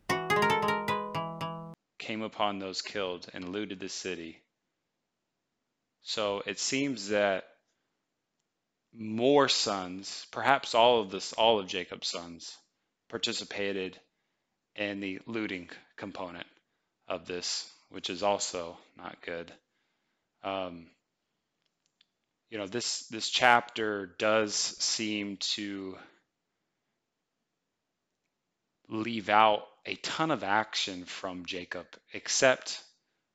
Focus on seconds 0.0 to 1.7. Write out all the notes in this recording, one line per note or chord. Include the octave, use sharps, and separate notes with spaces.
E3 F#4
G#4
G#3
A#4
A4
G#3
A#4
G#3 B4
E3
E3